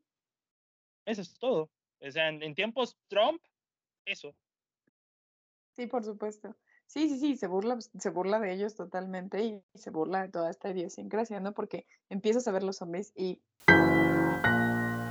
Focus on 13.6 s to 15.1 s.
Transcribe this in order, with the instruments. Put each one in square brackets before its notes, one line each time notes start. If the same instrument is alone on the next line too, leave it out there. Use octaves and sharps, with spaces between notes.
[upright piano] F#1 F#2 E3 G6 B6
A#1 A#2 F#6 A#6